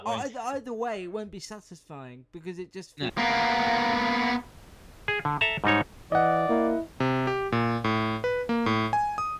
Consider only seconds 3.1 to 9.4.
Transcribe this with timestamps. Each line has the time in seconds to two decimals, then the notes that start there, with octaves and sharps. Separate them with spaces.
3.18 A#3 B3
5.08 G#4
5.25 D3
5.41 A4 E5 A5 A#5
5.64 G#2 G3 D#4 C#5
6.12 E3 D5 D#5 F#5
6.49 A#3 E4
7.00 C3
7.27 G4
7.52 A#2
7.84 A2
8.24 B4
8.49 A#3
8.66 A2
8.93 G#5
9.18 D#6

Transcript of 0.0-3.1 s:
but whereas- either, either way, it won't be satisfying because it just No.